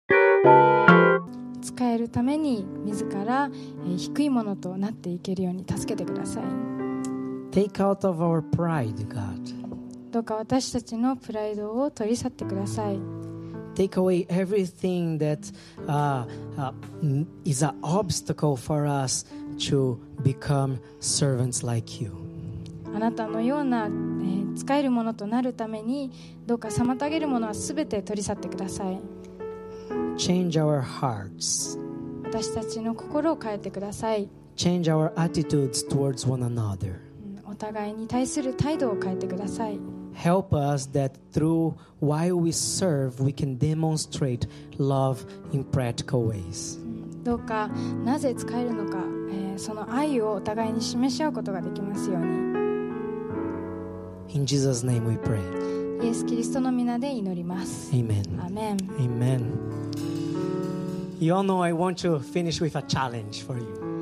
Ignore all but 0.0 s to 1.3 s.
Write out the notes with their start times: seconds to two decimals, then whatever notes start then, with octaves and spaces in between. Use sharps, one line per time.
0.10 G4 A#4 B4 C#5 G#6 A#6 D7
0.44 C#3 G#3 F4 A#4 B4 D#5 A5
0.88 F3 G4 A4 C5 C#6 F6